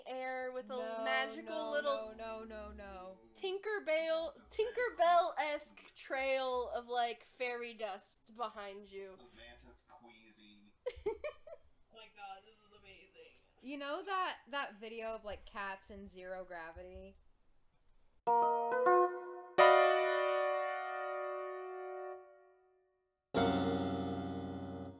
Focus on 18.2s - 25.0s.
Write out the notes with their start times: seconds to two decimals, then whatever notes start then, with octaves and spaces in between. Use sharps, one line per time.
18.27 A#3
18.42 D#5
18.71 B4
18.86 F4
19.58 F#4 D5 D#5 F5 B5
23.35 C2 F#2 A#3 F5 F#5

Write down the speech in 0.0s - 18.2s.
air with a no, magical no, little No, no, no, no. Tinkerbell Tinkerbell-esque trail of like fairy dust behind you. Vance's queasy. oh my god, this is amazing. You know that that video of like cats in zero gravity?